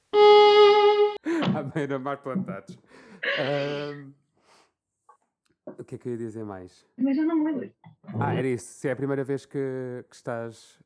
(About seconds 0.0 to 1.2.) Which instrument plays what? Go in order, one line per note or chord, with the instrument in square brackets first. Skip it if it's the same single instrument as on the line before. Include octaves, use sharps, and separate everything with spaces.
[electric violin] G#4